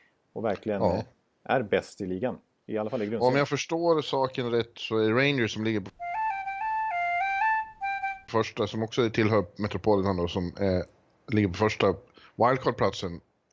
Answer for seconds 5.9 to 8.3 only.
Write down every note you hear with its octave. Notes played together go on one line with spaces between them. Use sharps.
F5
A5
G5
G5
A5
F5
G5
A5
G5
G5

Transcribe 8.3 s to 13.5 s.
första, som också tillhör Metropolitan då, som är, ligger på första wildcard-platsen.